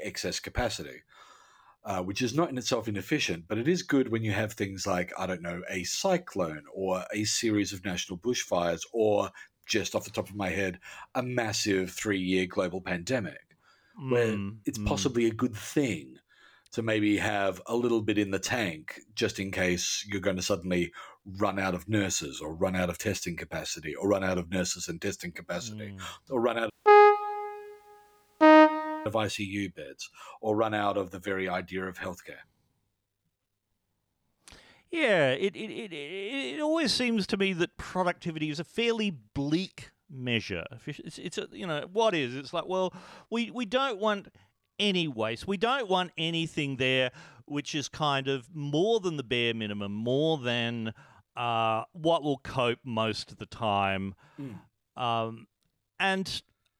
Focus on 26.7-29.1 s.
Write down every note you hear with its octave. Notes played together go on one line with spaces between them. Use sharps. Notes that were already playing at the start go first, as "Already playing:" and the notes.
G#4
D#4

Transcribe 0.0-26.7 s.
excess capacity uh, which is not in itself inefficient, but it is good when you have things like, I don't know, a cyclone or a series of national bushfires, or just off the top of my head, a massive three year global pandemic, where mm, it's mm. possibly a good thing to maybe have a little bit in the tank just in case you're going to suddenly run out of nurses or run out of testing capacity or run out of nurses and testing capacity mm. or run out